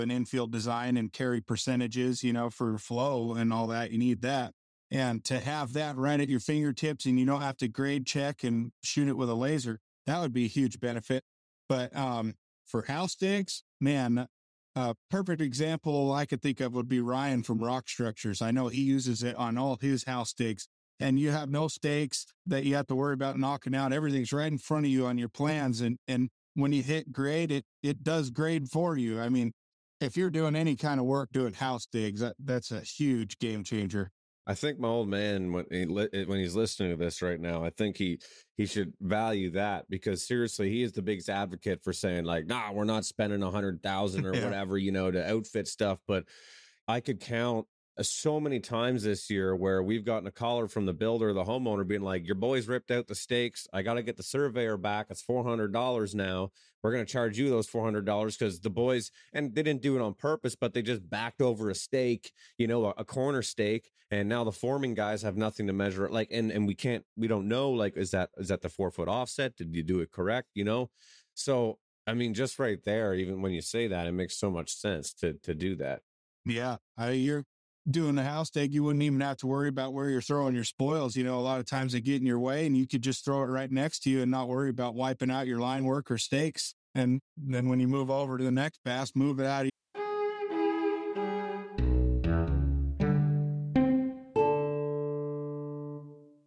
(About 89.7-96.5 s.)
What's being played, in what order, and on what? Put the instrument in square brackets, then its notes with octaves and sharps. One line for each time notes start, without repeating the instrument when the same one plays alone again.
[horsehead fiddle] G#4
E4 G#4
G3 G#4
[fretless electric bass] B1
E2
C#2
D3 G3
C4
[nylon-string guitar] D3 A4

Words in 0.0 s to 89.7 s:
an infield design and carry percentages, you know, for flow and all that. You need that. And to have that right at your fingertips and you don't have to grade check and shoot it with a laser, that would be a huge benefit. But um, for house digs, man, a perfect example I could think of would be Ryan from Rock Structures. I know he uses it on all his house digs, and you have no stakes that you have to worry about knocking out. Everything's right in front of you on your plans, and and when you hit grade, it it does grade for you. I mean, if you're doing any kind of work doing house digs, that, that's a huge game changer. I think my old man when he eh, when he's listening to this right now, I think he he should value that because seriously, he is the biggest advocate for saying like, nah, we're not spending a hundred thousand or yeah. whatever, you know, to outfit stuff. But I could count Uh, so many times this year where we've gotten a caller from the builder, the homeowner being like, Your boys ripped out the stakes. I got to get the surveyor back. It's $400 now. We're going to charge you those $400 because the boys, and they didn't do it on purpose, but they just backed over a stake, you know, a, a, corner stake. And now the forming guys have nothing to measure it. Like, and, and we can't, we don't know, like, is that, is that the four foot offset? Did you do it correct? You know? So, I mean, just right there, even when you say that, it makes so much sense to, to do that. Yeah, I, you're doing a house dig, you wouldn't even have to worry about where you're throwing your spoils. You know, a lot of times they get in your way and you could just throw it right next to you and not worry about wiping out your line work or stakes. And then when you move over to the next pass, move it out of